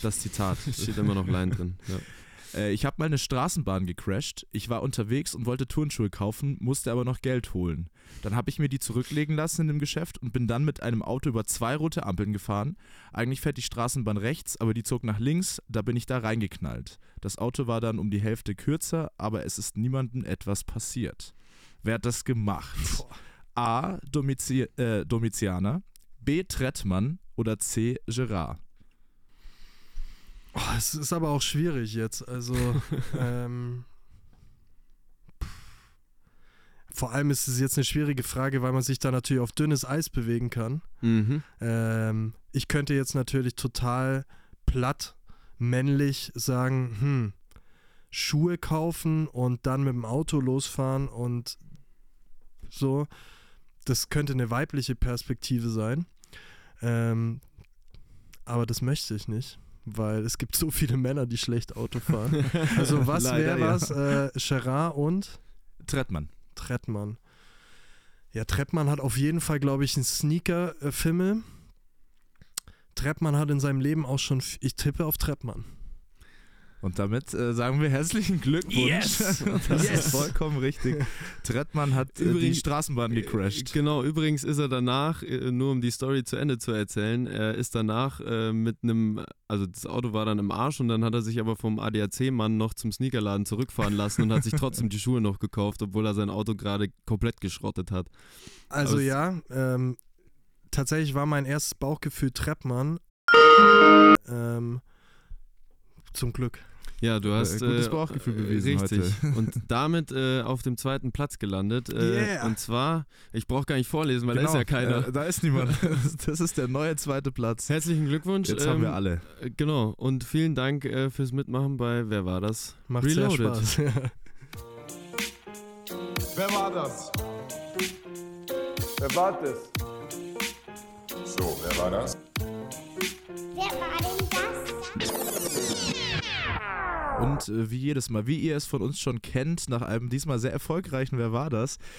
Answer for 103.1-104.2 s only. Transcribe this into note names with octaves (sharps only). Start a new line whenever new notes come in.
F6
A#4 D#6
G#3
D#4